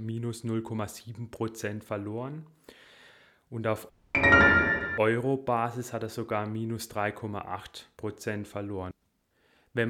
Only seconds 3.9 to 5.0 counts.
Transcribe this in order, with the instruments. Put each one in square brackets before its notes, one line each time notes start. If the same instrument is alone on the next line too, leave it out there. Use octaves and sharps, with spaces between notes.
[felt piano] D7
A#6
F6
A6